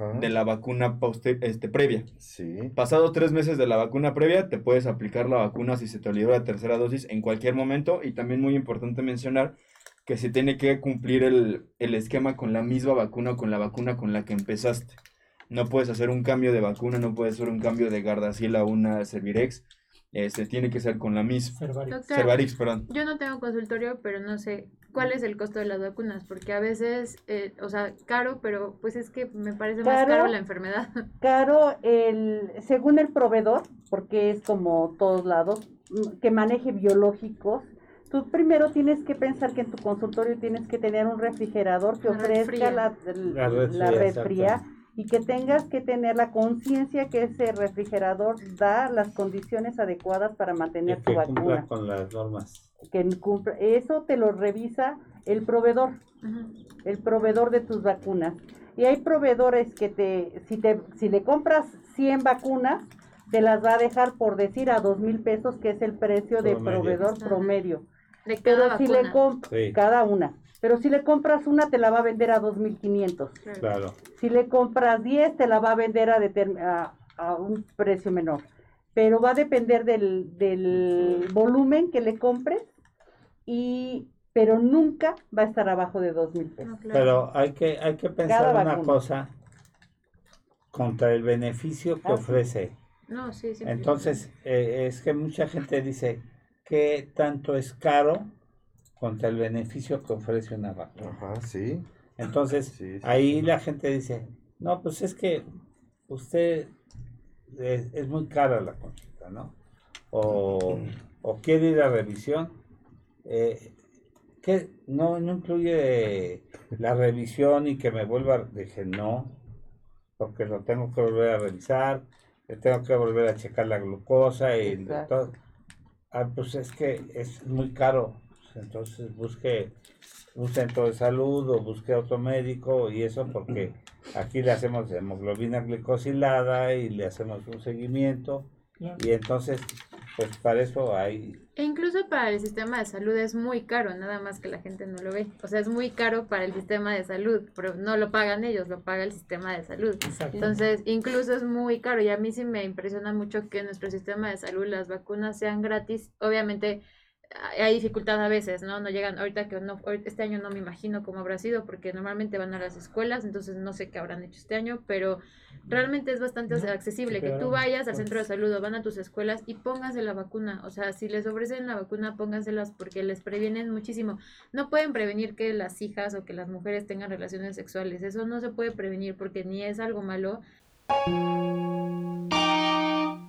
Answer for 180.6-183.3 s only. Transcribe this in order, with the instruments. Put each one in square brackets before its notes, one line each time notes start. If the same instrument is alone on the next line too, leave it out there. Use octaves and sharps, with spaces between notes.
[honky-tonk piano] C#5 G#5
[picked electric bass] F3
[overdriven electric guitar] D#4 [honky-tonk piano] G5 A#5 [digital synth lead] D6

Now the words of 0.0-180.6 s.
de la vacuna este, previa. Sí. Pasado tres meses de la vacuna previa, te puedes aplicar la vacuna si se te olvidó la tercera dosis en cualquier momento. Y también muy importante mencionar que se tiene que cumplir el, el esquema con la misma vacuna o con la vacuna con la que empezaste. No puedes hacer un cambio de vacuna, no puedes hacer un cambio de Gardasil a una Servirex este, tiene que ser con la misma. Cervarix. perdón. Yo no tengo consultorio, pero no sé cuál es el costo de las vacunas, porque a veces, eh, o sea, caro, pero pues es que me parece más caro la enfermedad. Caro, el, según el proveedor, porque es como todos lados, mm, que maneje biológicos, tú primero tienes que pensar que en tu consultorio tienes que tener un refrigerador que ofrezca la, la, la, red fría y que tengas que tener la conciencia que ese refrigerador da las condiciones adecuadas para mantener tu vacuna. con las normas. Que eso te lo revisa el proveedor, el proveedor de tus vacunas. Y hay proveedores que te si te si le compras 100 vacunas, te las va a dejar por decir a dos mil pesos, que es el precio de proveedor promedio. De cada Pero si le compras cada una. Pero si le compras una, te la va a vender a 2.500. Claro. Si le compras 10, te la va a vender a, a, un precio menor. Pero va a depender del, del volumen que le compres y pero nunca va a estar abajo de 2.000 pesos. Pero hay que, hay que pensar una cosa contra el beneficio que ah, ofrece. No, sí, sí. Entonces, eh, es que mucha gente dice que tanto es caro contra el beneficio que ofrece una vacuna. Ajá, sí. Entonces, ahí la gente dice, no, pues es que usted es, muy cara la consulta, ¿no? O, quiere ir a revisión. Eh, que no, no incluye la revisión y que me vuelva, dije no, porque lo tengo que volver a revisar, tengo que volver a checar la glucosa y todo. Ah, pues es que es muy caro entonces busque un centro de salud o busque otro médico y eso porque aquí le hacemos hemoglobina glicosilada y le hacemos un seguimiento y entonces pues para eso hay... E incluso para el sistema de salud es muy caro, nada más que la gente no lo ve. O sea, es muy caro para el sistema de salud, pero no lo pagan ellos, lo paga el sistema de salud. Entonces, incluso es muy caro y a mí sí me impresiona mucho que nuestro sistema de salud las vacunas sean gratis. Obviamente hay dificultad a veces, ¿no? No llegan, ahorita que no, este año no me imagino cómo habrá sido, porque normalmente van a las escuelas, entonces no sé qué habrán hecho este año, pero realmente es bastante accesible que tú vayas al centro de salud o van a tus escuelas y pónganse la vacuna, o sea, si les ofrecen la vacuna, pónganselas porque les previenen muchísimo. No pueden prevenir que las hijas o que las mujeres tengan relaciones sexuales, eso no se puede prevenir porque ni es algo malo,